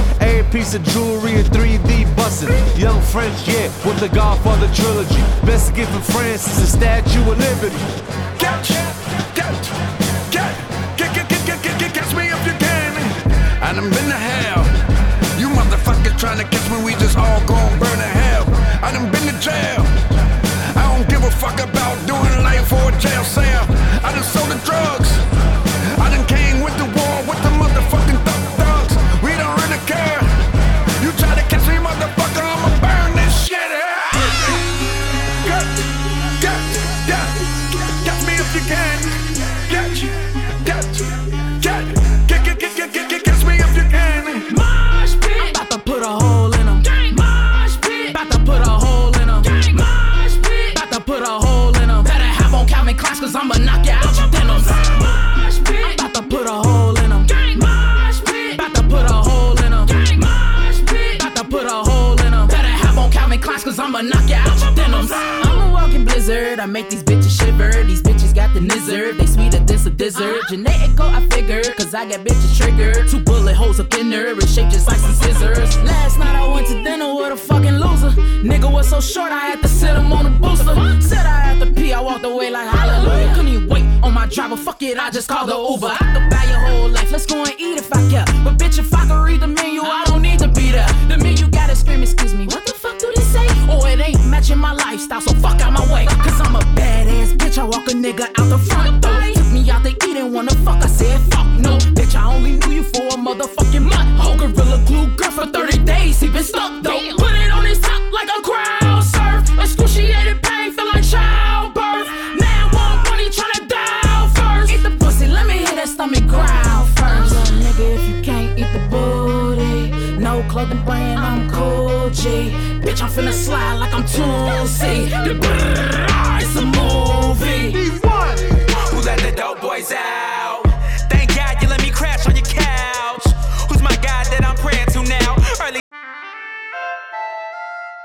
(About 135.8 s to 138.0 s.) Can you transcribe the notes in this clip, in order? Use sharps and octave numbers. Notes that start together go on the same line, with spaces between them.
D4
C4
D4
G4
A4
C5 F5
E5 A5
F5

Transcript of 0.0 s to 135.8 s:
Every piece of jewelry in 3D bustin'. Young French, yeah, with the Godfather trilogy. Best gift from France is the Statue of Liberty. Catch, catch, catch, catch, catch, catch, catch, me if you can. I done been to hell. You motherfuckers trying to catch me, we just all gon' burn to hell. I done been to jail. I don't give a fuck about doing life for a jail cell. I done sold the drugs. Dessert. Genetical, I figure, cause I got bitches triggered. Two bullet holes up in her, and shaped just like some scissors. Last night I went to dinner with a fucking loser. Nigga was so short, I had to sit him on a booster. Said I had to pee, I walked away like hallelujah. Couldn't even wait on my driver, fuck it, I just called the Uber. I could buy your whole life, let's go and eat if I care. But bitch, if I could read the menu, I don't need to be there. The menu gotta scream, excuse me, what the fuck do they say? Oh, it ain't matching my lifestyle, so fuck out my way. Cause I'm a badass bitch, I walk a nigga out the front door. For a motherfucking month. Whole gorilla glue girl for 30 days, he been stuck though. Put it on his top like a crowd surf. Excruciating pain, feel like childbirth. Man, one when he tryna die first. Eat the pussy, let me hit that stomach growl first. Little nigga, if you can't eat the booty, no clothing brand, I'm cool G. Bitch, I'm finna slide like I'm Tootsie.